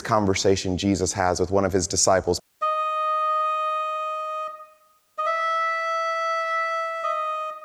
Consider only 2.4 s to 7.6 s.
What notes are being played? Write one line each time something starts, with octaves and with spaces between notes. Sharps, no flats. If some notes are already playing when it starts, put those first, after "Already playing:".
D#5
D#5
E5
D#5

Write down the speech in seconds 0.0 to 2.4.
conversation Jesus has with one of his disciples,